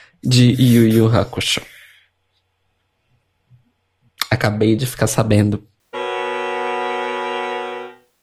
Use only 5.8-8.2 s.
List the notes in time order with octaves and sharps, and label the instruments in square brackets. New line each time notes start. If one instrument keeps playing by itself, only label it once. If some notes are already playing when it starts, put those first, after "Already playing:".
[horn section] B2 B3 A#4 C#5 G5